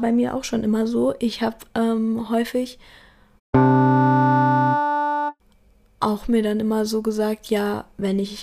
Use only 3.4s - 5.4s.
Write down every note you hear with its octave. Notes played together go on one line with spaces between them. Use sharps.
C3 D4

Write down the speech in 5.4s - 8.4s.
auch mir dann immer so gesagt, ja, wenn ich